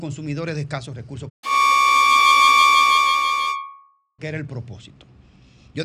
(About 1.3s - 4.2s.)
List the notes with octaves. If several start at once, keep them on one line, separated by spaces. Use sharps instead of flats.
C#6 D6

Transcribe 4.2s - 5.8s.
que era el propósito. Yo